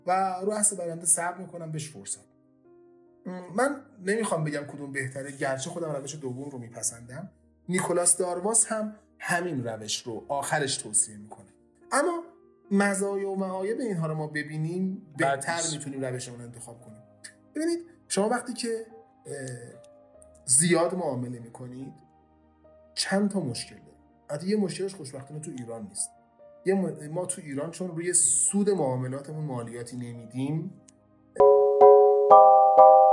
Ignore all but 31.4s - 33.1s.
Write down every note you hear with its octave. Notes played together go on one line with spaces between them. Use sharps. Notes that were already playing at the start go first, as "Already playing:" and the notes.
Already playing: G#4 C#5 F#5 B5
G#4 C#5 F#5 B5
C5 D#5 G5 B5 D6
C5 D#5 G5 B5 D6